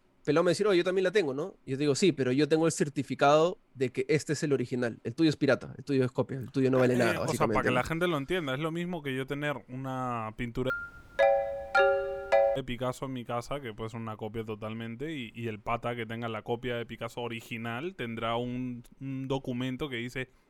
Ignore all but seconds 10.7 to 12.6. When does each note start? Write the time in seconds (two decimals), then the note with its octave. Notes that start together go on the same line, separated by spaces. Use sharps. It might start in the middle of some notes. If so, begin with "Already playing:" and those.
Already playing: F6
11.19 C#5 E5 G5
11.75 G4 C#5 G5 F6
12.32 C#5 E5 G5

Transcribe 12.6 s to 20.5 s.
de Picasso en mi casa, que puede ser una copia totalmente, y, y el pata que tenga la copia de Picasso original tendrá un, un documento que dice,